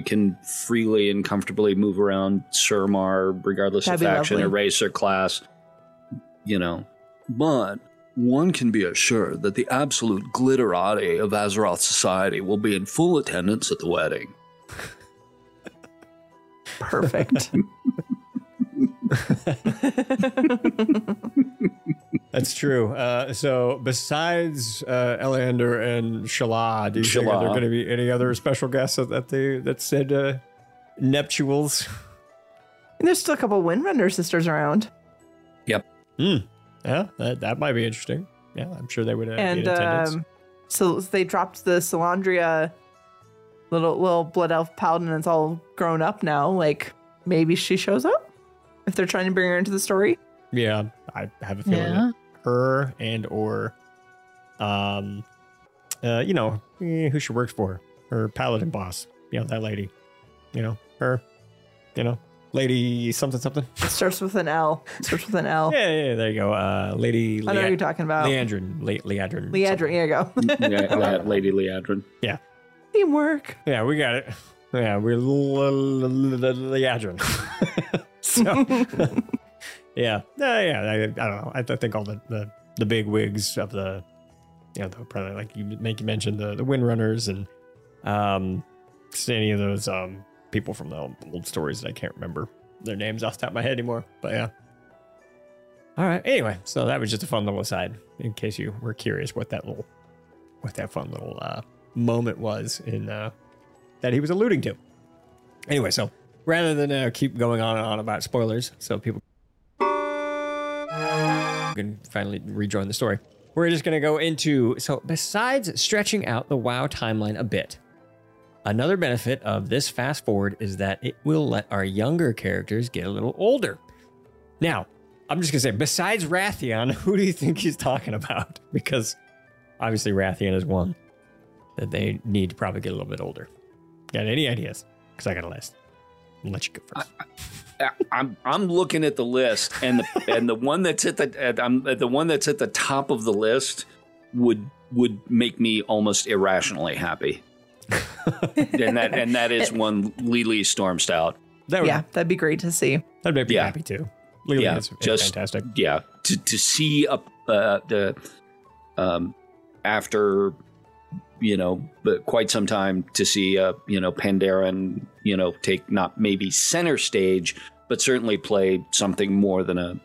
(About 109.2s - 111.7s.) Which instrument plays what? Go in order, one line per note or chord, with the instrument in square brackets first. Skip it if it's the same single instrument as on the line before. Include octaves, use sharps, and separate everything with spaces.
[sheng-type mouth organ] D4 D6 [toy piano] F#4 G4 A#5
[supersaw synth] D#3 G#5 D#7 [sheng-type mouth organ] E5
[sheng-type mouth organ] C4 C5 [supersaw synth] D6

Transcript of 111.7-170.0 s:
can finally rejoin the story, we're just going to go into. So, besides stretching out the WoW timeline a bit, another benefit of this fast forward is that it will let our younger characters get a little older. Now, I'm just going to say, besides Wrathion, who do you think he's talking about? Because obviously, Wrathion is one that they need to probably get a little bit older. Got any ideas? Because I got a list. I'll let you go first. I- I'm I'm looking at the list, and the and the one that's at the at, I'm, the one that's at the top of the list would would make me almost irrationally happy. and that and that is one Lily Stormstout. That would, yeah, that'd be great to see. That'd make me Yeah. happy too. Lily yeah, is, is just fantastic. Yeah, to to see up uh, the um after you know, but quite some time to see uh you know Pandaren you know take not maybe center stage, but certainly play something more than a